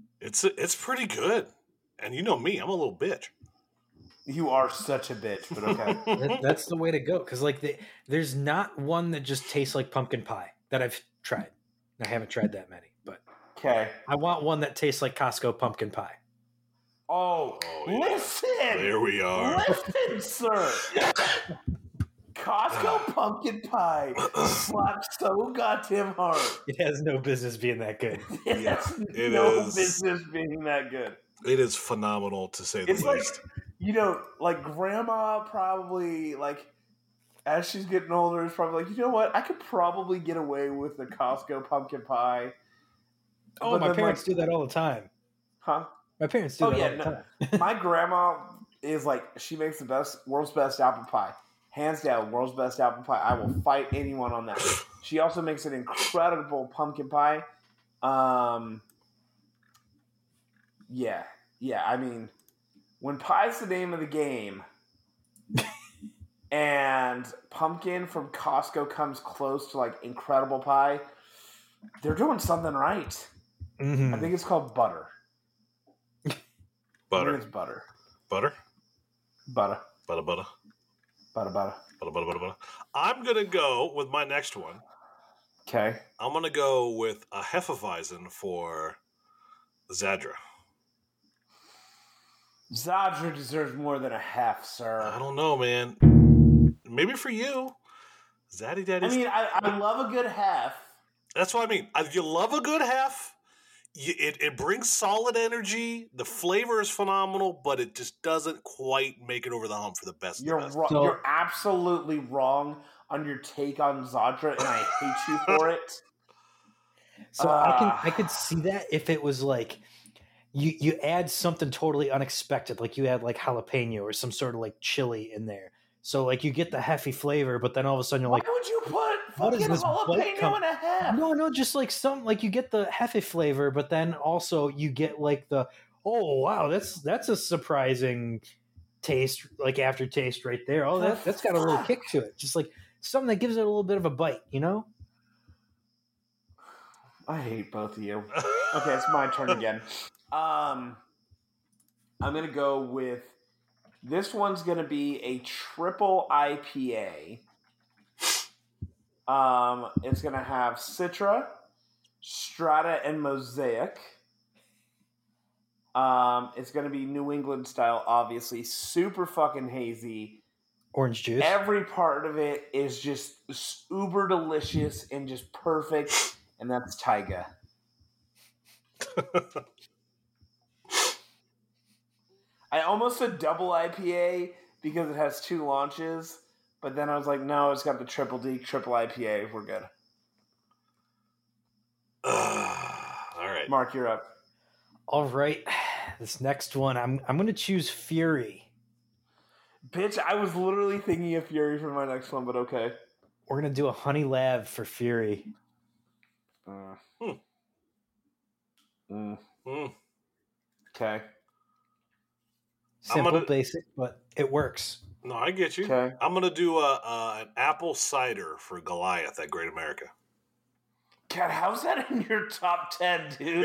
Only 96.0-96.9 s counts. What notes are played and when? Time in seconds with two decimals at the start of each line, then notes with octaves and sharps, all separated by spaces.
96.02 D2 A#2 D#3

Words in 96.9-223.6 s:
Maybe for you. Zaddy Daddy. I mean, I, I love a good half. That's what I mean. You love a good half. You, it, it brings solid energy. The flavor is phenomenal, but it just doesn't quite make it over the hump for the best. You're best. wrong. So- you're absolutely wrong on your take on Zadra, and I hate you for it. So I can Ah. I could see that if it was like you you add something totally unexpected, like you add like jalapeno or some sort of like chili in there. So like you get the hefty flavor, but then all of a sudden you're like, Why would you put What is fucking this bite jalapeno com- and a half? no, no, just like some like you get the hefe flavor, but then also you get like the oh wow, that's that's a surprising taste, like aftertaste right there. Oh, that that's got a little kick to it, just like something that gives it a little bit of a bite, you know? I hate both of you. Okay, it's my turn again. Um, I'm gonna go with this one's gonna be a triple IPA. Um, it's gonna have Citra, Strata, and Mosaic. Um, it's gonna be New England style, obviously, super fucking hazy. Orange juice. Every part of it is just uber delicious and just perfect, and that's Taiga. I almost said double IPA because it has two launches, but then I was like, no, it's got the triple D, triple IPA. We're good. All right. Mark, you're up. All right. This next one, I'm I'm gonna choose Fury. Bitch, I was literally thinking of Fury for my next one, but okay. We're gonna do a honey lab for Fury. Uh, Hmm. mm, Mm. okay. Simple, gonna- basic, but it works. No, I get you. Okay. I'm gonna do a, a an apple cider for Goliath at Great America. God, how's that in your top 10, dude?